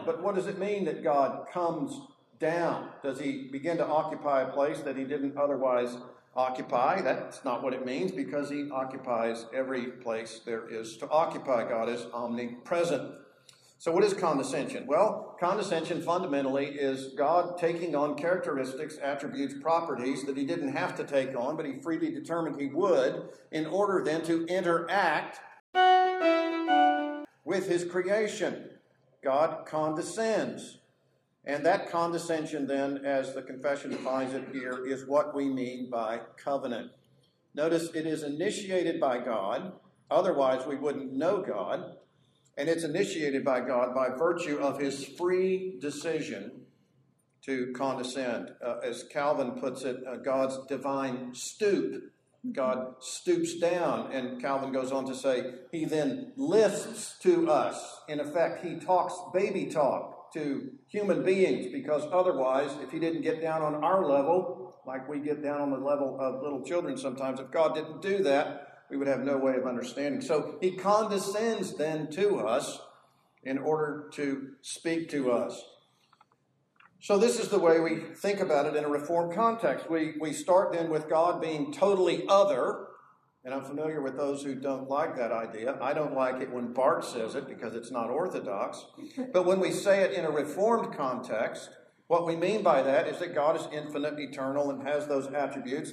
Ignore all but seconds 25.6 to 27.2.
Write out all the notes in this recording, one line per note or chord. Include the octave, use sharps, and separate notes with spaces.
F#4 F#5
E4 E5
D4 F#5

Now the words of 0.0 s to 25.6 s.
But what does it mean that God comes down? Does he begin to occupy a place that he didn't otherwise occupy? That's not what it means because he occupies every place there is to occupy. God is omnipresent. So, what is condescension? Well, condescension fundamentally is God taking on characteristics, attributes, properties that he didn't have to take on, but he freely determined he would, in order then to interact